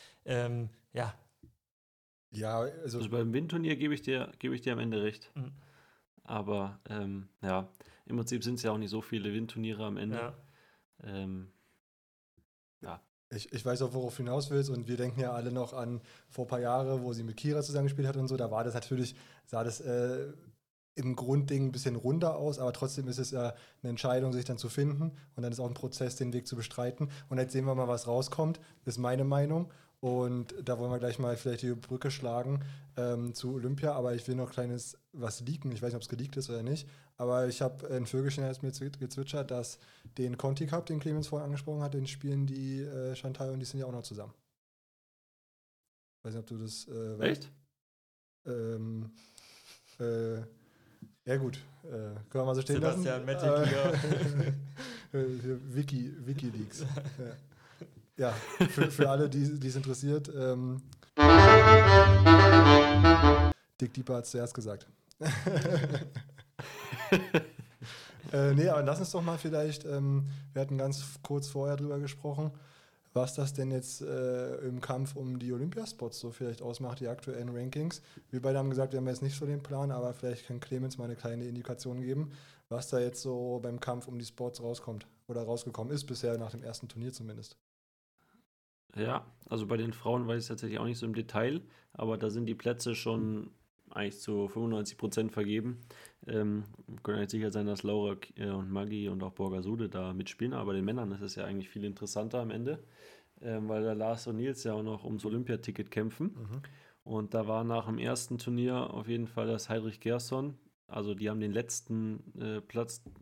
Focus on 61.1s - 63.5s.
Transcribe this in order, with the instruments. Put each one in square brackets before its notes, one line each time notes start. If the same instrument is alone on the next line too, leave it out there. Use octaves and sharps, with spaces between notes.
[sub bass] E2 [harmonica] D3
[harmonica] E3
[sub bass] G2 [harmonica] G3
[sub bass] A2 [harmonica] A3
[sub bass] G2 [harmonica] A3
[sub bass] G2 [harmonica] G3
[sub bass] E2
G2
[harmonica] E3
G3
E3
D3
[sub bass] G2
[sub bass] E2 [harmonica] E3
[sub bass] E2 [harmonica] D3